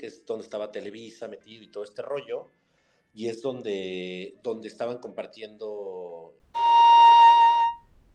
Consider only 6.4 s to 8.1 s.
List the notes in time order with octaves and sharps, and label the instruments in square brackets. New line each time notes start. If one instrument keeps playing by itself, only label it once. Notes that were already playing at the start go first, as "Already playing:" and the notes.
[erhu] A#5